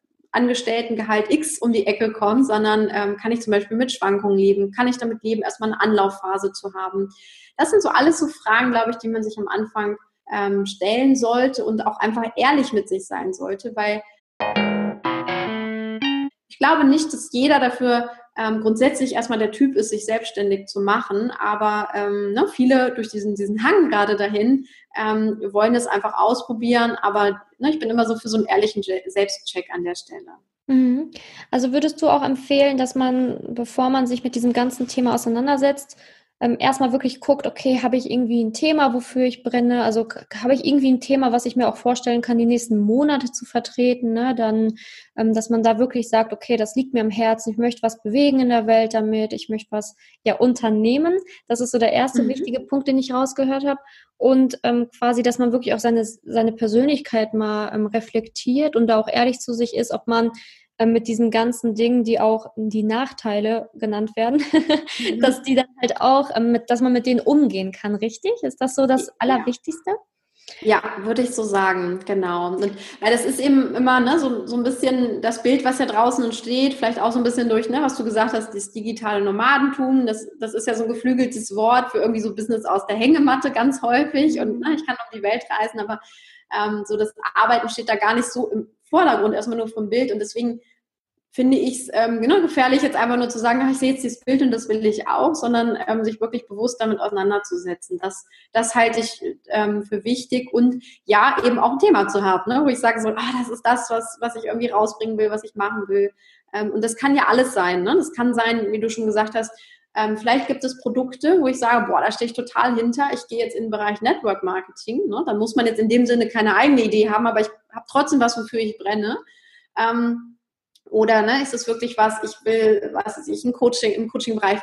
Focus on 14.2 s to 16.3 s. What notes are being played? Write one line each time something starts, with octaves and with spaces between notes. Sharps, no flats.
D2 G#2 D#5
A1 E2 G#3 A#4
B2 E4 C5
F4 C#5 F#5
A3
C#4 G5 A#5